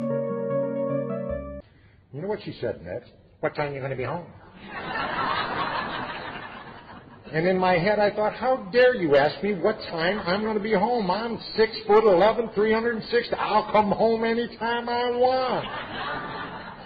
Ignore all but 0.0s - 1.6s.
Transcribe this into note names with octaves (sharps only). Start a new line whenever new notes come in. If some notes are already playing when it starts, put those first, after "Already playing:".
Already playing: C#3 A#3 C#5 D5
C#3 A#4
C#5
G3
A#4
C#3 C#5
A#4
A#3
C#5
C#3 D5
G3 E5
C#2 D5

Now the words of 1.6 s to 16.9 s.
You know what she said next? What time are you going to be home? and in my head, I thought, how dare you ask me what time I'm going to be home? I'm six foot eleven, three hundred and sixty. I'll come home anytime I want.